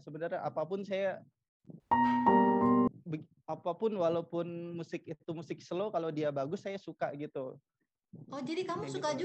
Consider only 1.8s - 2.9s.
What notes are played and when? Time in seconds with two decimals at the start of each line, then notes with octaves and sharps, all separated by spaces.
1.91 B2 A#5
2.26 G3 A#3 A#5
2.61 B2 C6